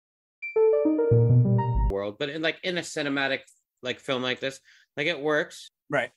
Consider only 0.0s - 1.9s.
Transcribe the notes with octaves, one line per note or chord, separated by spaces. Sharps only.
D7
A4
D5
D#4
A#4
A#2
B2
G3
A#5
G#1